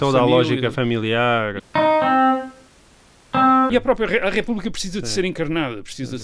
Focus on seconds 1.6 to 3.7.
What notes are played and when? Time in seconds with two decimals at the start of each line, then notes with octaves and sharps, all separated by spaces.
1.75 D#4
2.02 C4
3.35 C4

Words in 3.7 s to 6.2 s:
E a própria a República precisa Sim. de ser encarnada, precisa Sim.